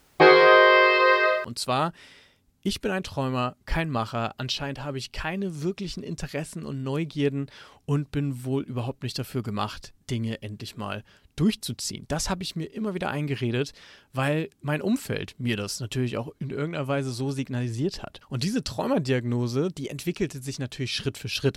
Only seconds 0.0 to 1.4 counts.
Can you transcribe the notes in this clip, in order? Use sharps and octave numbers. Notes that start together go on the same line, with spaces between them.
F#4 G#4 A#4 C5 D#5